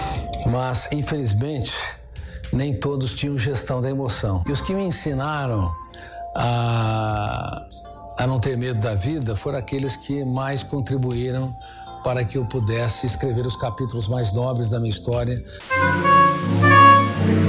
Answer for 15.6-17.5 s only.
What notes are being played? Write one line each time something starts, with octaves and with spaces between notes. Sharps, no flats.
F#2 D3 F3 C5
B4
C#5
G#2 F3 A#3 C#4
D5
C#5
G2 D#3 F#3 A3